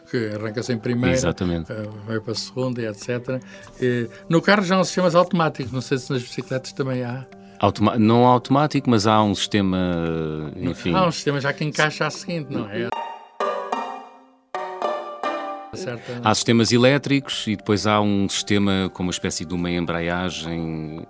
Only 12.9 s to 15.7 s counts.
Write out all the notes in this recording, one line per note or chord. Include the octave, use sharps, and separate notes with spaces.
A#5
G3 B4 C#5
C4 A#5
F#3
F4 D5
C4 D4 E4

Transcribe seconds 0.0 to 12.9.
que arranca-se em primeira, Exatamente. Uh, vai para a segunda, etc. no carro já há um sistemas automáticos, não sei se nas bicicletas também há. Automa não automático, mas há um sistema, enfim... Há um sistema já que encaixa a seguinte, não é?